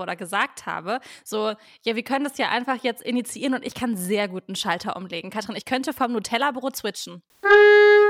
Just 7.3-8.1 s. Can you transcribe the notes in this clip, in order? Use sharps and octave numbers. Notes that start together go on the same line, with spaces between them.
G#4